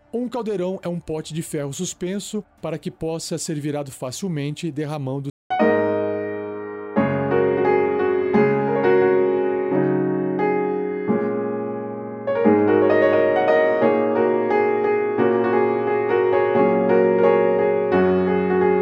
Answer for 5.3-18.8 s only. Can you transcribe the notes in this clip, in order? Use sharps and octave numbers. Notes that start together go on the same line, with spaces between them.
F#5
G#2 G#3 D#4 A#4 D#5
F#2 C#3 G#3 G#4 C#5
F#4 A#4
F#4
G#4
F#4
C#3 G#3 C#4 G#4
A#4
C#5
F#4 A#4
F#4
C#3 F#3 D#4
G#4
A#2 G#3 C#4
C#5
A#4
G#2 G#3 D#4 G#4
F#4 A#4
C#5
A#4 D#5
C#5
A#4 D#5
F#5
A#4 D#5
A#2 A#3 D#4 G#4 C#5
F#4 A#4
G#4
G#4
A#2 A#3 C#4 F#4 A#4
F#4
G#4
G#4
F#4 A#4
G#4 C#5
A#2 F#3 A#3 C#4 G#4 C#5
F#4 A#4
A#4
G#4 C#5
G#4
F#2 F#3 C#4 F#4
G#4
F#4
G#4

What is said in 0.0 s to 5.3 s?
Um caldeirão é um pote de ferro suspenso para que possa ser virado facilmente derramando